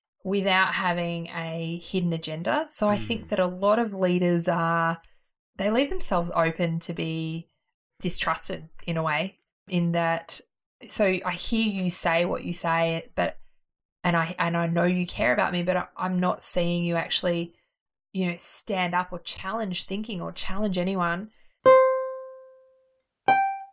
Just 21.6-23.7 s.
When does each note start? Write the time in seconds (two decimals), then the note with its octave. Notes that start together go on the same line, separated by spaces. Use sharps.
21.66 C5
23.28 G5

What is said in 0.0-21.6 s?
without having a hidden agenda? So i think hmm. that a lot of leaders are they leave themselves open to be distrusted in a way in that so I hear you say what you say, but and I and I know you care about me, but I, I'm not seeing you actually, you know, stand up or challenge thinking or challenge anyone.